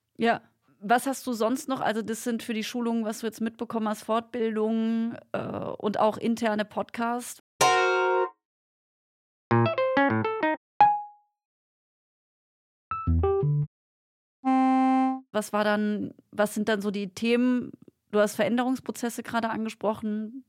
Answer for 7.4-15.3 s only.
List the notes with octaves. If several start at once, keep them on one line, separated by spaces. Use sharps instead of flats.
F#4 A#4 C5
A#2
E5
C5
C#4
A2
A4
D#4
G#5
E6
E2
G4
D3
C4